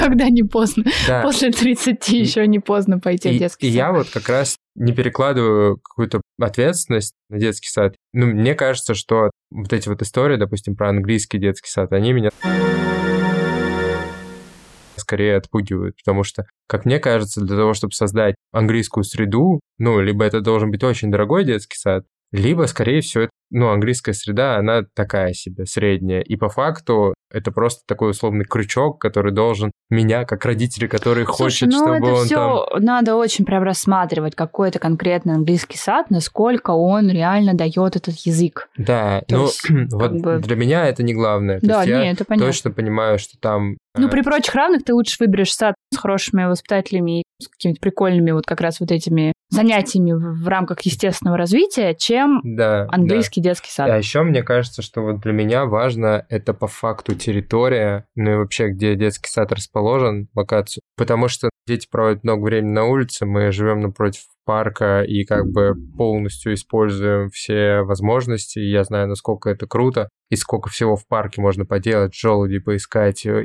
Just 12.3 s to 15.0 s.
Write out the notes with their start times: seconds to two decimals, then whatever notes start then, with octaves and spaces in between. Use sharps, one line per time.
12.41 E2 F#3 A#4 A6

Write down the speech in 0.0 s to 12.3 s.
Никогда не поздно. Да. После 30 и, еще не поздно пойти и, в детский и сад. И я вот как раз не перекладываю какую-то ответственность на детский сад. Ну, мне кажется, что вот эти вот истории, допустим, про английский детский сад, они меня